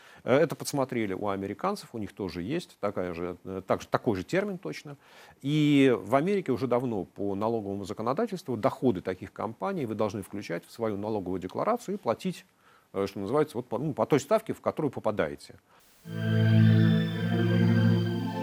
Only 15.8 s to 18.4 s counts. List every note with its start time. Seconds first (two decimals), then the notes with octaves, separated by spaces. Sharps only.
16.02 A2 E3 A3 G6
16.54 A6
17.05 A2 F3 A#3 G6
18.09 A3 C4 A5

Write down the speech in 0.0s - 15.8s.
Э, это подсмотрели у американцев, у них тоже есть такая же, э, так, такой же термин точно. И в Америке уже давно по налоговому законодательству доходы таких компаний вы должны включать в свою налоговую декларацию и платить Э, что называется, вот по, ну, по той ставке, в которую попадаете.